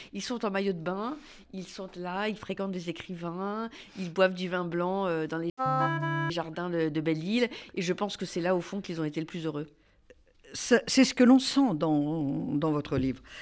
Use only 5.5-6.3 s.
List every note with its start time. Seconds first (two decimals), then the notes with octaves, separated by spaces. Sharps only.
5.59 C4
5.65 D3
5.79 E4
6.01 E4